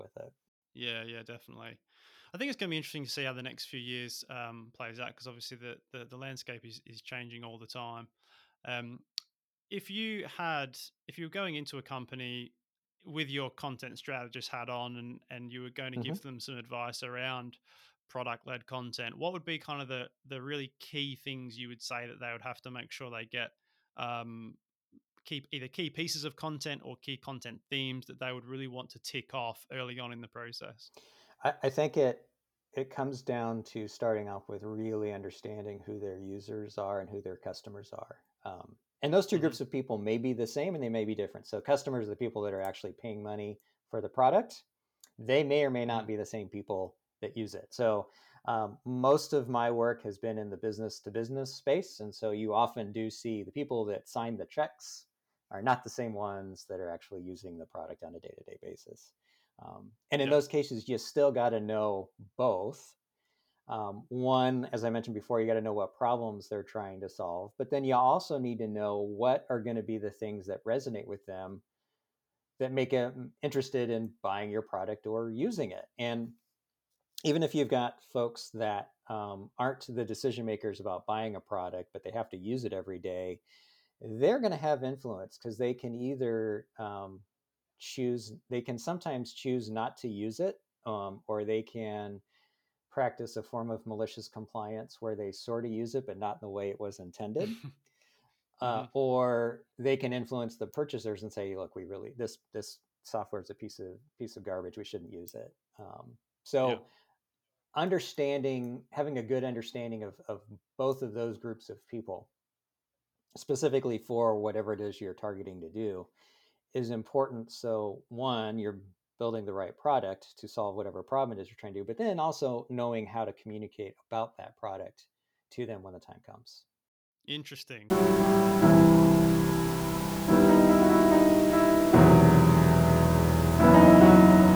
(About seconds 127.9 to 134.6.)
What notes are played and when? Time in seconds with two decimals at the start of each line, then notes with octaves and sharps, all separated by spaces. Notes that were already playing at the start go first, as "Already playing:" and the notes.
Already playing: A1 A2 F#3 G3 E4 F#4
128.20 G3 G4
128.61 C2 C3 E3 E4
130.27 D#2 D#3 G3 B3 E4
130.49 D#4
130.69 E4
130.82 F#4
130.89 E4
131.11 D#4
131.53 E4
131.93 E1 E2 C3 D#3 F#3 F#4
133.59 F#1 F#2 E3 B3 E4
133.74 D#4
133.87 E4
134.01 F#3 F#4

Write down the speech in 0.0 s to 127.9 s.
with it. Yeah, yeah, definitely. I think it's going to be interesting to see how the next few years um, plays out because obviously the, the, the landscape is is changing all the time. Um, if you had if you were going into a company with your content strategist hat on and and you were going to mm-hmm. give them some advice around product led content, what would be kind of the the really key things you would say that they would have to make sure they get um, key either key pieces of content or key content themes that they would really want to tick off early on in the process? I, I think it it comes down to starting off with really understanding who their users are and who their customers are. Um, and those 2 mm-hmm. groups of people may be the same and they may be different. So customers are the people that are actually paying money for the product. They may or may not mm-hmm. be the same people that use it. So um, most of my work has been in the business to business space. And so you often do see the people that sign the checks are not the same ones that are actually using the product on a day to day basis. Um, and in yep. those cases, you still got to know both. Um, one, as I mentioned before, you got to know what problems they're trying to solve, but then you also need to know what are going to be the things that resonate with them that make them interested in buying your product or using it. And even if you've got folks that um, aren't the decision makers about buying a product, but they have to use it every day, they're going to have influence because they can either um, choose, they can sometimes choose not to use it, um, or they can practice a form of malicious compliance where they sort of use it, but not in the way it was intended. uh, mm-hmm. Or they can influence the purchasers and say, "Look, we really this this software is a piece of piece of garbage. We shouldn't use it." Um, so, yeah. understanding, having a good understanding of of both of those groups of people specifically for whatever it is you're targeting to do is important. So, one, you're building the right product to solve whatever problem it is you're trying to do, but then also knowing how to communicate about that product to them when the time comes. Interesting.